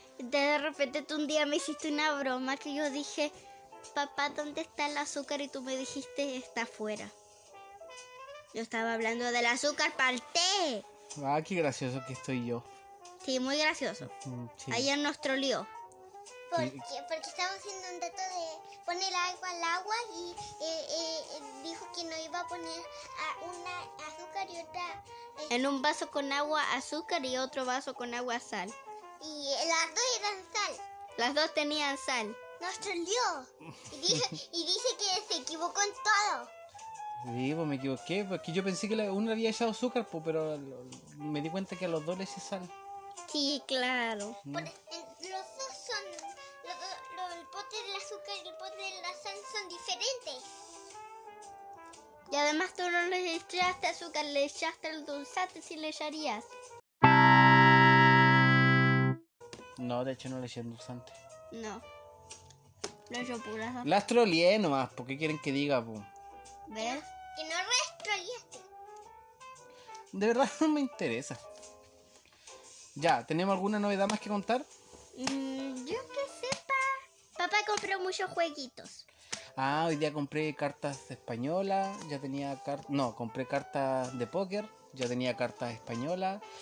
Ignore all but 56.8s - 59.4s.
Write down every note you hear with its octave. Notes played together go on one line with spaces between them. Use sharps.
C3 G3 E4 A5 A#5